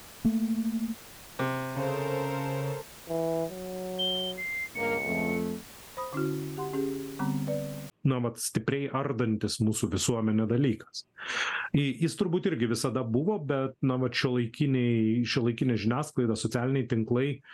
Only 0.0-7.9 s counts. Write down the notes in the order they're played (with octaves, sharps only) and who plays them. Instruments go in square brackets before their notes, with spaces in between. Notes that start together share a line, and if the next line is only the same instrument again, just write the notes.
[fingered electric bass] A3 A#3
[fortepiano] C3
[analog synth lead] C#3 [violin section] A4 A#4 C5
[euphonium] E3
F#3
[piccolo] G7
C7
[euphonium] C#2 [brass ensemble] G2 A#3 [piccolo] C#7
[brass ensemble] F2 A3
[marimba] C5 B5 D#6
D3 C#4 E4 F#4
G4 F#5 C6
C#4 G4 G#4
D3 G3 B3 C4
B4 D5